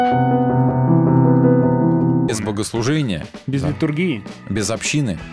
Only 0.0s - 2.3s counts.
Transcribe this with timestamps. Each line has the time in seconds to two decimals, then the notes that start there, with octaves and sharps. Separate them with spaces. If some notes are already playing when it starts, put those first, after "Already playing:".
Already playing: B3 F#5
0.11 C3
0.31 B3
0.49 C3
0.68 C3
0.88 E3
1.07 C3
1.25 B3
1.44 B3
1.63 C3
1.81 E3
2.01 C3